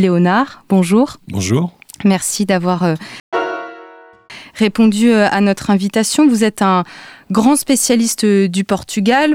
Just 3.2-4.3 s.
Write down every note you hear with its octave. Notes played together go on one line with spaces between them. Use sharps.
E4 F#4 A#4 C#5 E5 F5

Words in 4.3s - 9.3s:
répondu euh, à notre invitation. Vous êtes un grand spécialiste euh, du Portugal.